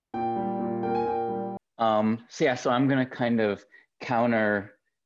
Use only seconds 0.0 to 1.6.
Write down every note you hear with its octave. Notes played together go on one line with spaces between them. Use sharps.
A#2 G5
G3
A#2
A#3 G5
G#5
A#2 G5
G3